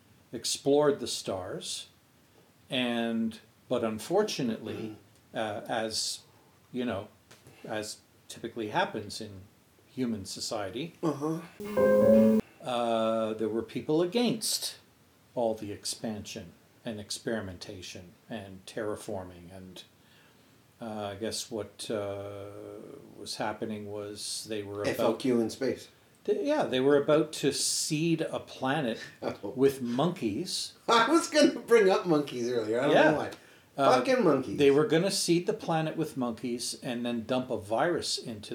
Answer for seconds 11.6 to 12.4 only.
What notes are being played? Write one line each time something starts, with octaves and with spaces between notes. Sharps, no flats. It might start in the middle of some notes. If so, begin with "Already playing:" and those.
Already playing: G#3
G#3 C5
A2 C#5